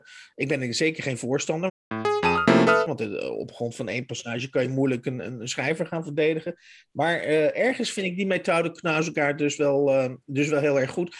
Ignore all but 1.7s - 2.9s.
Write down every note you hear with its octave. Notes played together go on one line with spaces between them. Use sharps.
A2
G#4
F2 G#4 A5 D#7
D#6 F6
C3 F3 A3 A#3 C#4 E4
A4 B4 E5 D#6 F6